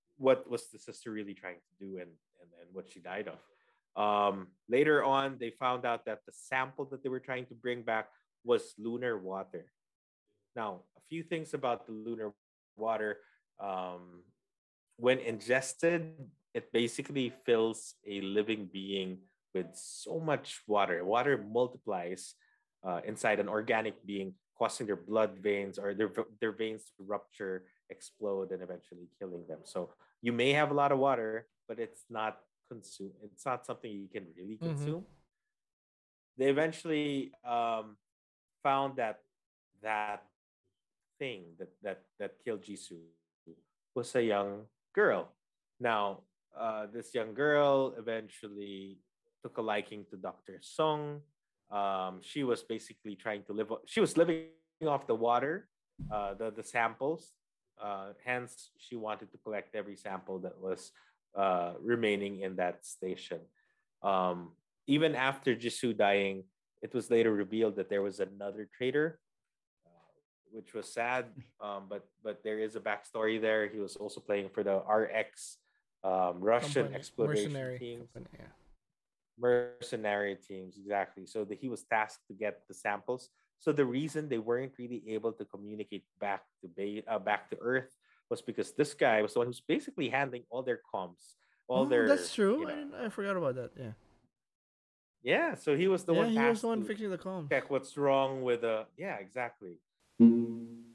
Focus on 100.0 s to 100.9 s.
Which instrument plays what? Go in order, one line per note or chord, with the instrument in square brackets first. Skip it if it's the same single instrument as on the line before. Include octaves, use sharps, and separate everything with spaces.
[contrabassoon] A#2